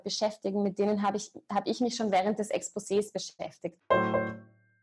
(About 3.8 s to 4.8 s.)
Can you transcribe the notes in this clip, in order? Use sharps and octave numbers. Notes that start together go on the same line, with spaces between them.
A2 F#3 A3 C5
C5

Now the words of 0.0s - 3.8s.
beschäftigen, mit denen habe ich, habe ich mich schon während des Exposés beschäftigt.